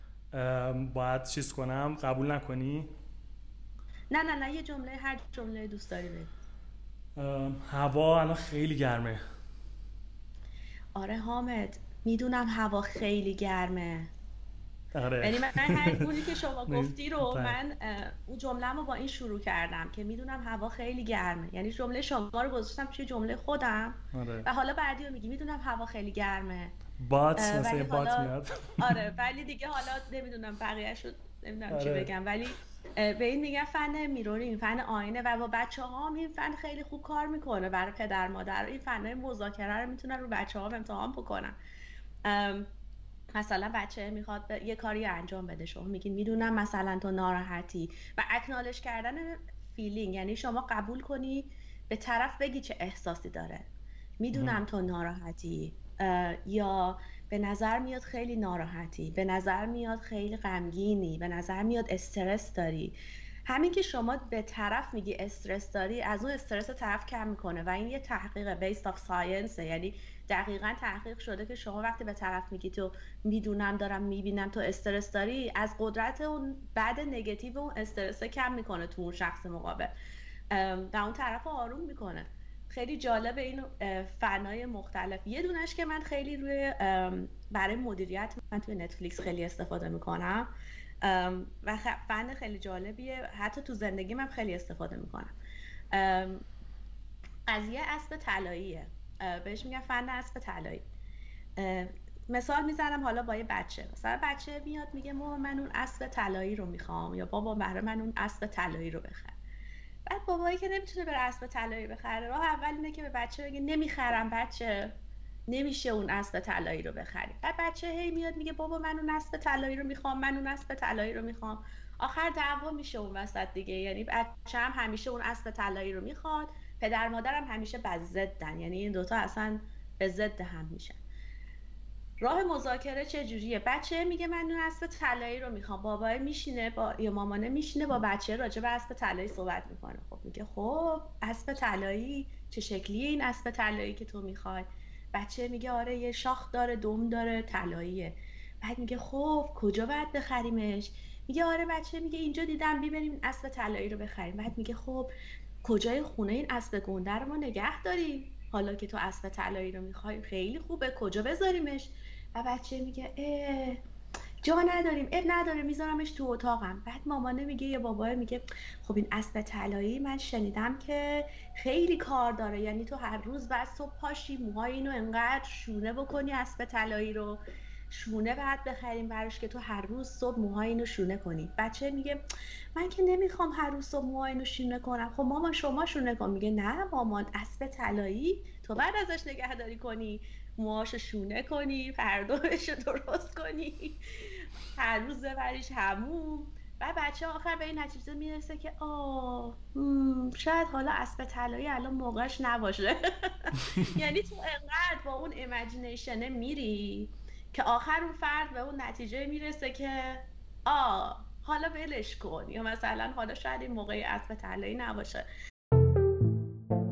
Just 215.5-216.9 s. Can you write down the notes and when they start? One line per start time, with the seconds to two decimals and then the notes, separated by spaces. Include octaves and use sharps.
215.72 F2 C3 E3 A4
215.96 G4
216.21 A2 E3
216.70 A2 F3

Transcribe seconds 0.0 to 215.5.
باید چیز کنم؟ قبول نکنی؟ نه نه نه یه جمله هر جمله دوست داری بگو. هوا الان خیلی گرمه. آره حامد می‌دونم هوا خیلی گرمه. آره. یعنی من هر گونی که شما گفتی رو من اون جمله رو با این شروع کردم که می‌دونم هوا خیلی گرمه. یعنی جمله شما رو گذاشتم توی جمله خودم. آره. و حالا بعدی رو میگی می‌دونم هوا خیلی گرمه. بات مثل بات میاد. آره ولی دیگه حالا نمی‌دونم بقیه شد نمی‌دونم آره. چی بگم. ولی به این میگن فن mirroring فن آینه و با بچه ها هم این فن خیلی خوب کار می‌کنه. برای پدر مادر این فن مذاکره رو می‌تونن رو بچه ها امتحان بکنن. مثلا بچه می‌خواد یه کاری انجام بده. شما میگین می‌دونم مثلا تو ناراحتی. و acknowledge کردن feeling یعنی شما قبول کنی به طرف بگی چه احساسی داره. می‌دونم تو ناراحتی. یا به نظر میاد خیلی ناراحتی. به نظر میاد خیلی غمگینی. به نظر میاد استرس داری. همین که شما به طرف میگی استرس داری از اون استرس طرف کم می‌کنه و این یه تحقیق based on science یعنی دقیقا تحقیق شده که شما وقتی به طرف میگی تو می‌دونم دارم می‌بینم تو استرس داری از قدرت اون بعد نگتیو اون استرس کم می‌کنه تو اون شخص مقابل. و اون طرف آروم می‌کنه. خیلی جالب این فنای مختلف. یه دونش که من خیلی روی برای مدیریت من توی نتفلیکس خیلی استفاده می‌کنم. و فن خیلی جالبیه. حتی تو زندگی من خیلی استفاده می‌کنم. قضیه اسب طلاییه. بهش میگن فن اسب طلایی. مثال می‌زنم حالا با یه بچه. مثلا بچه میاد میگه مامان من اون اسب طلایی رو می‌خوام. یا بابا برای من اون اسب طلایی رو بخر. بعد بابایی که نمی‌تونه بره اسب طلایی بخره راه اول اینه که به بچه بگه نمی‌خرم بچه. نمیشه اون اسب طلایی رو بخری بعد بچه هی میاد میگه بابا من اون اسب طلایی رو می‌خوام من اون اسب طلایی رو می‌خوام. آخر دعوا میشه اون وسط دیگه. یعنی بچه هم همیشه اون اسب طلایی رو می‌خواد پدر مادرم همیشه بد ضدن. یعنی این دوتا اصلا به ضد هم میشن. راه مذاکره چه جوریه بچه میگه من اون اسب طلایی رو می‌خوام. بابا میشینه با یا مامانه میشینه با بچه راجع به اسب طلایی صحبت می‌کنه. خب میگه خب اسب طلایی چه شکلیه این اسب طلایی که تو می‌خوای؟ بچه میگه آره یه شاخ داره دوم داره طلاییه. بعد میگه خب کجا باید بخریمش؟ میگه آره بچه میگه اینجا دیدم بیبریم اسب طلایی رو بخریم. بعد میگه خب کجای خونه این اسب گنده رو ما نگه داریم. حالا که تو اسب طلایی رو می‌خوای خیلی خوبه کجا بذاریمش؟ و بچه میگه جا نداریم اب نداره میذارمش تو اتاقم. بعد مامانه میگه یا بابا میگه خب این اسب طلایی من شنیدم که خیلی کار داره. یعنی تو هر روز بعد صبح پاشی موهای اینو انقدر شونه بکنی اسب طلایی رو. شونه بعد بخریم براش که تو هر روز صبح موهای اینو شونه کنی. بچه میگه من که نمی‌خوام هر روز صبح موهای اینو شونه کنم. خب مامان شما شونه کن. میگه نه مامان اسب طلایی تو بعد ازش نگهداری کنی. موهاشو شونه کنی پردوش درست کنی. هر روز ببریش همون و بچه آخر به این نتیجه می‌رسه که آه شاید حالا اسب طلایی الان موقعش نباشه. یعنی تو انقدر با اون imagination میری. که آخر اون فرد به اون نتیجه می‌رسه که آ حالا ولش کن. یا مثلا حالا شاید این موقعی اسب طلایی نباشه.